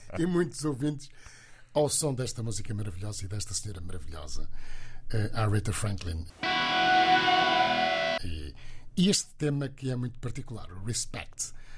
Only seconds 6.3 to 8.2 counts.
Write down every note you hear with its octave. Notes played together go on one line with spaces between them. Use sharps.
E4 F#4 F#5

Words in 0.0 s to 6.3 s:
e muitos ouvintes, ao som desta música maravilhosa e desta senhora maravilhosa, eh, Aretha Franklin.